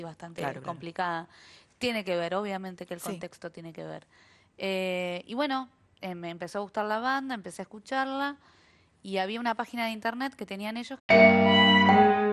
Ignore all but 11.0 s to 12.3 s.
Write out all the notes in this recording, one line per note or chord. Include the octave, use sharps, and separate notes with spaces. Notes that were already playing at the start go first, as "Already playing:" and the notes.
G2 A#3 E5 C#7
B5
G#3 G5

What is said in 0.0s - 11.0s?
bastante Claro, claro. complicada. Tiene que ver, obviamente que el contexto tiene que ver. Eh, y bueno, eh, me empezó a gustar la banda, empecé a escucharla. Y había una página de internet que tenían ellos,